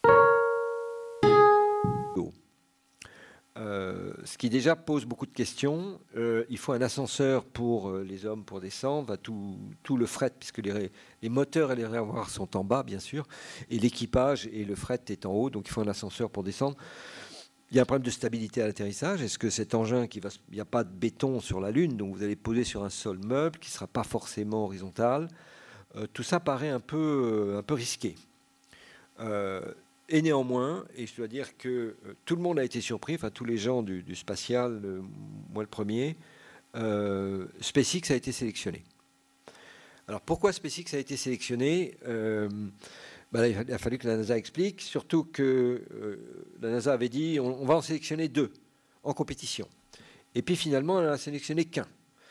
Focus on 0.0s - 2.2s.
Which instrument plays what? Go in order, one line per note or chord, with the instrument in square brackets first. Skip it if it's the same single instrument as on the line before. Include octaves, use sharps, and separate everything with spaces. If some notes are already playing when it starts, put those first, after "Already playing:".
[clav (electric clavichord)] A#4 C#5
[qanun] G#4